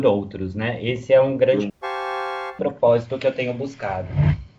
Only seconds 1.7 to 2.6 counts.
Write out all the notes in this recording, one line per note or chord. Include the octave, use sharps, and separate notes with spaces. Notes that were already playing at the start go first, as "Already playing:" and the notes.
G4 C5 F5 G#5 A5 C#6